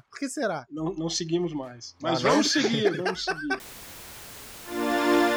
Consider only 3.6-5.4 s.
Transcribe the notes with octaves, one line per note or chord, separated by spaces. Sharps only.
A#3 D4 F4 A6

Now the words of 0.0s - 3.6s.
Por que será? Não, não seguimos mais. Mas ah, vamos seguir, vamos seguir.